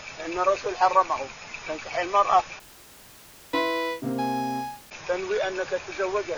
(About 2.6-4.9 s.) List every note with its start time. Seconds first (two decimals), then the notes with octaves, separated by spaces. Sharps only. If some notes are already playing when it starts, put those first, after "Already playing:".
3.53 E4 B4 E5 C6
4.02 C3 A#3 C4
4.19 G#5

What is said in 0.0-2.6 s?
لأن الرسول حرمه. تنكح المرأة.